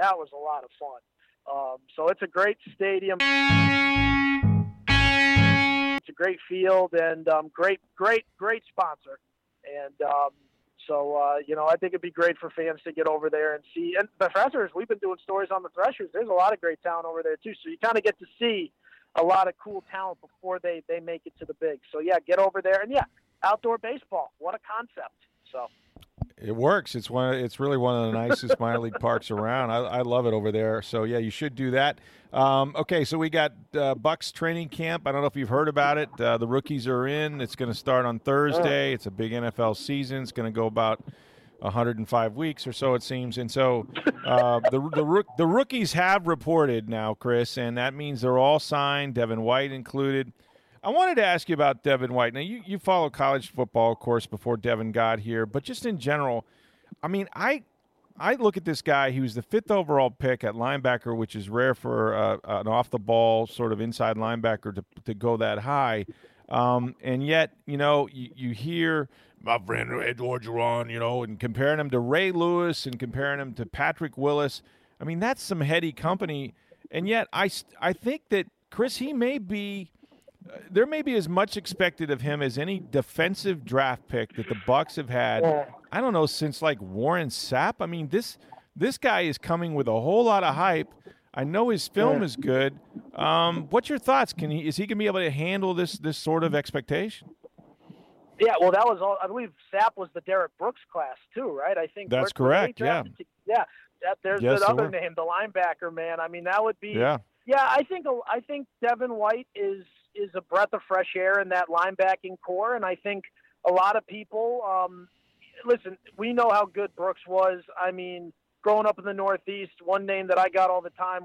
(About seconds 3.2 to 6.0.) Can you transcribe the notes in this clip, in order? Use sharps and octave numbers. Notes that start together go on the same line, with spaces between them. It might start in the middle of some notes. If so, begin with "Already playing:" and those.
Already playing: C#4
G#2 E3 G#3
G#1
G#2 E3 G#3
G#1 C#4
G#2 E3 G#3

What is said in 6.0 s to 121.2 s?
It's a great field and um, great, great, great sponsor. And um, so, uh, you know, I think it'd be great for fans to get over there and see. And the Threshers, we've been doing stories on the Threshers. There's a lot of great talent over there, too. So you kind of get to see a lot of cool talent before they, they make it to the big. So, yeah, get over there. And, yeah, outdoor baseball. What a concept. So, It works. It's one. It's really one of the nicest minor league parks around. I, I love it over there. So yeah, you should do that. Um, okay, so we got uh, Bucks training camp. I don't know if you've heard about it. Uh, the rookies are in. It's going to start on Thursday. It's a big NFL season. It's going to go about 105 weeks or so, it seems. And so uh, the the the rookies have reported now, Chris, and that means they're all signed. Devin White included. I wanted to ask you about Devin White. Now, you, you follow college football, of course, before Devin got here, but just in general, I mean, I I look at this guy. He was the fifth overall pick at linebacker, which is rare for uh, an off the ball sort of inside linebacker to, to go that high. Um, and yet, you know, you, you hear my friend Edward Duran, you know, and comparing him to Ray Lewis and comparing him to Patrick Willis. I mean, that's some heady company. And yet, I, I think that, Chris, he may be there may be as much expected of him as any defensive draft pick that the Bucks have had. I don't know since like Warren Sapp. I mean this this guy is coming with a whole lot of hype. I know his film is good. Um, what's your thoughts? Can he is he going to be able to handle this this sort of expectation? yeah, well, that was all. I believe Sapp was the Derrick Brooks class, too, right? I think That's were correct, yeah. Yeah. That, there's Yes, that other name, the linebacker, man. I mean, that would be. Yeah, Yeah, I think I think Devin White is is a breath of fresh air in that linebacking corps, and I think a lot of people. Um, listen, we know how good Brooks was. I mean, growing up in the Northeast, one name that I got all the time